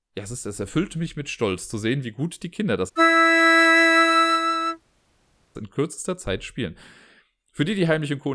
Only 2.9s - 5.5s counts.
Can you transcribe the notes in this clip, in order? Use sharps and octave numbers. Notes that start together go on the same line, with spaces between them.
E4 E6